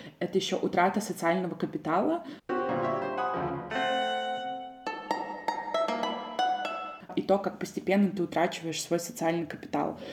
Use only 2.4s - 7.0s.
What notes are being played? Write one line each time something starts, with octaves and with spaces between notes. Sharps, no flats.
C4 C#4 F#4 G4
A#2 D3 G3
G4 C#5 E5
C5
F#5 G#5 B5 D#6
D2 C#3 F3
A3 C4 F#5
A4
A#5
A#5
E5
A#3
B5
F#5
E5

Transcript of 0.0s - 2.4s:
это еще утрата социального капитала